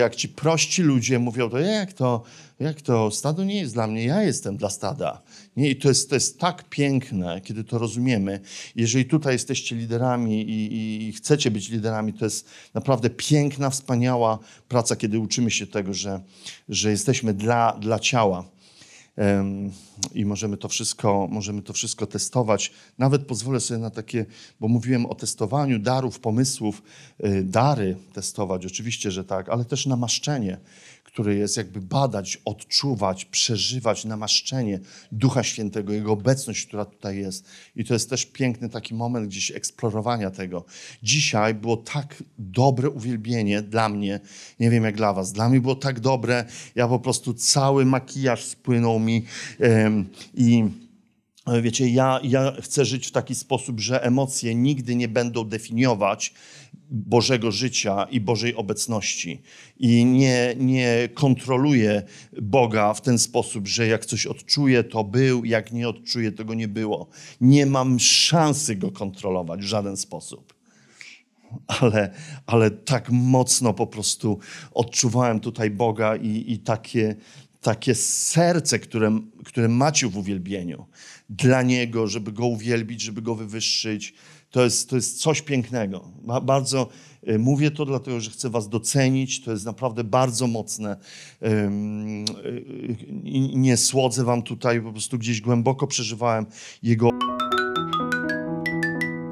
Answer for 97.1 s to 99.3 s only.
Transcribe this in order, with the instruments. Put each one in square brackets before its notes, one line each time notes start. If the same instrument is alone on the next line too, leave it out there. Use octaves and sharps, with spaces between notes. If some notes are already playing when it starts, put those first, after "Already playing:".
Already playing: [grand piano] B3 F#4 B4
[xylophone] C#6
[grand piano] D#5
[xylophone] E6
[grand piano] F#4 [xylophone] E6
[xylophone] F#6
[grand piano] E3 [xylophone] E6
[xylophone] D#6
[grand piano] B3
[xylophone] F#6
[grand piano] D#4
[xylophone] G#6
[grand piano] E3
[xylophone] B6
[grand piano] E3
[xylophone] A6
[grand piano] B3
[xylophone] B6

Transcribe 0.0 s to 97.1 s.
jak ci prości ludzie mówią, to jak to, jak to, stado nie jest dla mnie, ja jestem dla stada. Nie, I to jest, to jest tak piękne, kiedy to rozumiemy. Jeżeli tutaj jesteście liderami i, i chcecie być liderami, to jest naprawdę piękna, wspaniała praca, kiedy uczymy się tego, że, że jesteśmy dla, dla ciała. Um, I możemy to, wszystko, możemy to wszystko testować. Nawet pozwolę sobie na takie, bo mówiłem o testowaniu darów, pomysłów, y, dary testować, oczywiście, że tak, ale też namaszczenie który jest jakby badać, odczuwać, przeżywać namaszczenie Ducha Świętego, Jego obecność, która tutaj jest. I to jest też piękny taki moment gdzieś eksplorowania tego. Dzisiaj było tak dobre uwielbienie dla mnie, nie wiem jak dla was, dla mnie było tak dobre, ja po prostu cały makijaż spłynął mi i Wiecie, ja, ja chcę żyć w taki sposób, że emocje nigdy nie będą definiować Bożego życia i Bożej obecności. I nie, nie kontroluję Boga w ten sposób, że jak coś odczuję, to był, jak nie odczuję, tego nie było. Nie mam szansy go kontrolować w żaden sposób. Ale, ale tak mocno po prostu odczuwałem tutaj Boga i, i takie, takie serce, które, które macie w uwielbieniu dla Niego, żeby Go uwielbić, żeby Go wywyższyć. To jest, to jest coś pięknego. Bardzo y, mówię to dlatego, że chcę Was docenić. To jest naprawdę bardzo mocne. Y, nie słodzę Wam tutaj, po prostu gdzieś głęboko przeżywałem Jego